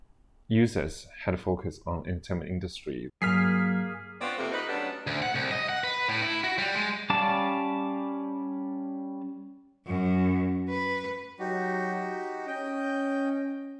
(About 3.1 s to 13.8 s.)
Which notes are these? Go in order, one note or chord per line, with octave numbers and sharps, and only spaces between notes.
G2 F#3 A#3 G#4 F6 B6 C7
B3 C4 F4 C#5 D5 F#5
F2 C3 A#3
D#4 B4
F#3 G3 A3 B3 C#4 D4
D2
F#5
C2
D#5
F#5
B4
A2
E4
F#4
G3
G#3
G3 C#4 D5 F5 A5
F#2
B4
F#3 D#4 F#4 G4
C#4 D#5 G5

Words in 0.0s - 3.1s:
users had focused on entertainment industry.